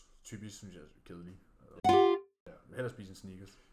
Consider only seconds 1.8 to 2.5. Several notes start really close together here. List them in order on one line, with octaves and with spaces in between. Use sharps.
F#5 F4 G4